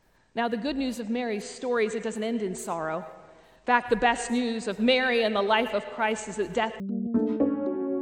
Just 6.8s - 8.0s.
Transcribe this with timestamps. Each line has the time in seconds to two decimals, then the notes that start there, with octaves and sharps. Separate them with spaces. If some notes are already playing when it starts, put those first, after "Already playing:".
Already playing: G3
6.89 A#3
7.14 A3 D4
7.40 C#4 D4
7.66 F#4